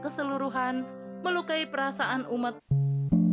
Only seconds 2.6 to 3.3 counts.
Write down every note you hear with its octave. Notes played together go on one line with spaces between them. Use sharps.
C#3
F3 A3 D4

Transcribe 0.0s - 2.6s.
keseluruhan melukai perasaan umat